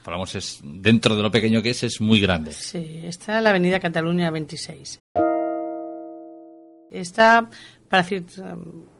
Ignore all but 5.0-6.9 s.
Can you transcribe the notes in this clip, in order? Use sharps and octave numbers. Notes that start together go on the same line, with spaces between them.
E4 A#4 D#5 F5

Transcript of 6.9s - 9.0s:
Está, para decir, um,